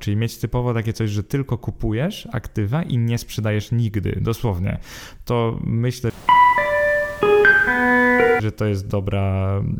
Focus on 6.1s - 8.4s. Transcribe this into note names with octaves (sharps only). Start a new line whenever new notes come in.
B5
D5
G#4
G6
B3
A#4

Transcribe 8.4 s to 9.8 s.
że to jest dobra